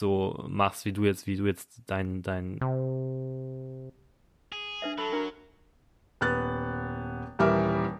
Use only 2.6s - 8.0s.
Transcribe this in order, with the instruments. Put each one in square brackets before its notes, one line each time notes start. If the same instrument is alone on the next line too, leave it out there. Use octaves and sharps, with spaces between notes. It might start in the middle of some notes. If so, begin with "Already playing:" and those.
[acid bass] C3
[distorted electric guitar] G#4
[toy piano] D4 B4 E5
[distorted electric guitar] F#3 [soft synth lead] A4 [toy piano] B5
[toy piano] D4 F#4 [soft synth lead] A#4
[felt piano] D#1 B3 F#6 A6
D#1 E3 G3 A#4 E5 D6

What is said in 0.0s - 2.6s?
so machst, wie du jetzt, wie du jetzt dein dein